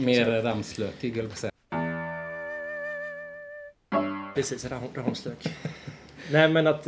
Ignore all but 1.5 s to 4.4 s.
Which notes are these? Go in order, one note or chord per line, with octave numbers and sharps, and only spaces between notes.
E2 D5
G2 C#5 E5